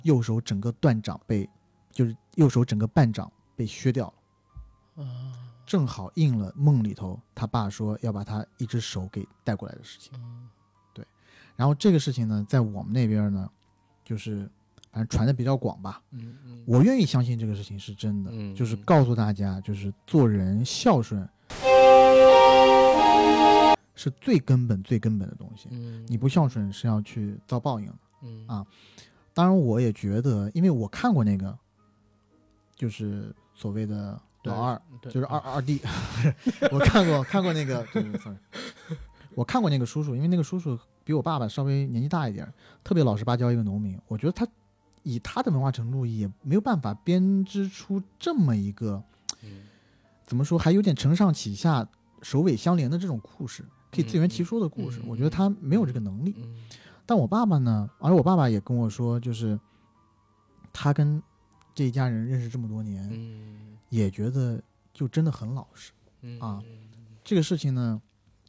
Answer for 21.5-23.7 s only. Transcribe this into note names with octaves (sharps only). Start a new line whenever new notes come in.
C4 G4 C5
A#4
A#3 D#4 G#4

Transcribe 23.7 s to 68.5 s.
是最根本、最根本的东西。嗯你不孝顺是要去遭报应的。嗯啊当然，我也觉得，因为我看过那个，就是所谓的老二，就是二二弟，我看过看过那个，对对，sorry，我看过那个叔叔，因为那个叔叔比我爸爸稍微年纪大一点，特别老实巴交一个农民，我觉得他以他的文化程度也没有办法编织出这么一个嗯怎么说，还有点承上启下、首尾相连的这种故事，可以自圆其说的故事，我觉得他没有这个能力。嗯。但我爸爸呢，而我爸爸也跟我说，就是他跟这一家人认识这么多年，嗯也觉得就真的很老实。嗯啊这个事情呢，